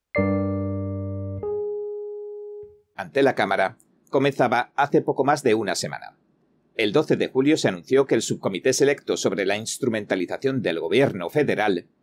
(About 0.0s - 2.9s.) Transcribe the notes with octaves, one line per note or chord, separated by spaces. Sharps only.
G2 A#4 D5 C7
G#4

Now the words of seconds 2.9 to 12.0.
ante la Cámara comenzaba hace poco más de una semana. El 12 de julio se anunció que el subcomité selecto sobre la instrumentalización del gobierno federal